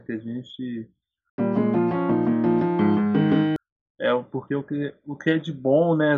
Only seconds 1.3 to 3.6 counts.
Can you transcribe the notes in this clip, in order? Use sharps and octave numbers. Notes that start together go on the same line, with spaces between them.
A#2 G3
A#2 G#3
F3 F4
F3 C#4
A#2 D#4
A#2
F3
F3
G#2
G#2
D#3
D#3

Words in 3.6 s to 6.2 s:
é porque o que, o que é de bom, né?